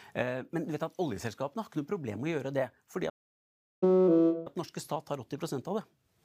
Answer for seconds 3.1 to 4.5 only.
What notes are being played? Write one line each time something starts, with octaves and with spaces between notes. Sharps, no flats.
F#3
E3